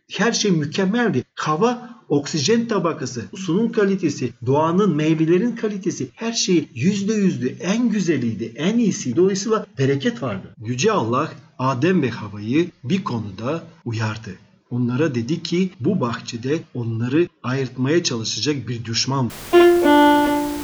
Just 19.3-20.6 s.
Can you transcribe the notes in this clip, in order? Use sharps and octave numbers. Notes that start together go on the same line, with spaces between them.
F4
D4